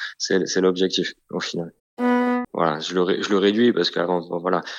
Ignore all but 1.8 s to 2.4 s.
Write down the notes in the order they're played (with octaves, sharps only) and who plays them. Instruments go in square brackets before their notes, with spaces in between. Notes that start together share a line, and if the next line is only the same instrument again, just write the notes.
[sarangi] B3